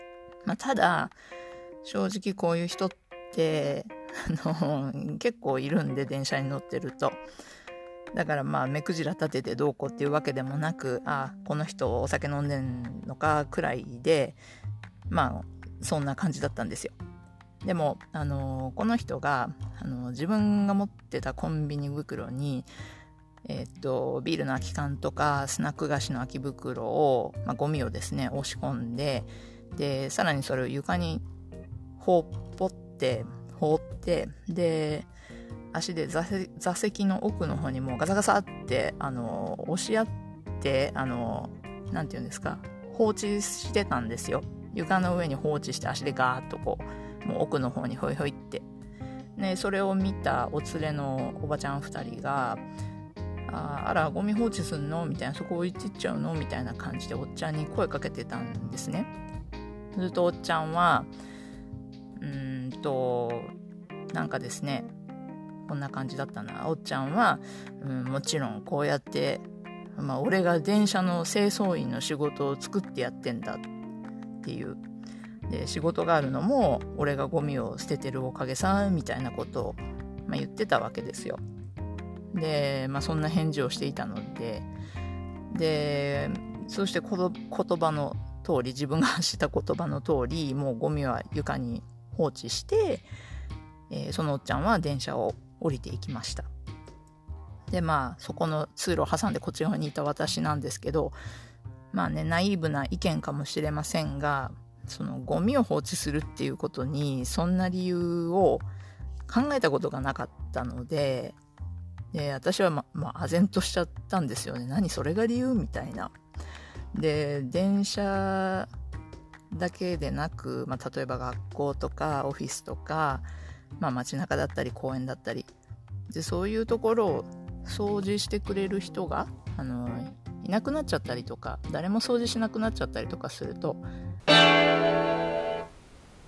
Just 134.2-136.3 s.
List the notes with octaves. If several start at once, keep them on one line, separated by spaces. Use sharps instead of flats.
E2 A3 D4